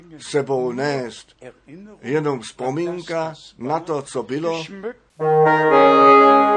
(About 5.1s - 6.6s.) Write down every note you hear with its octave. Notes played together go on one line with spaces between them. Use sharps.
D#3
D#3 A#4
C#4 G#4
C#4
G#3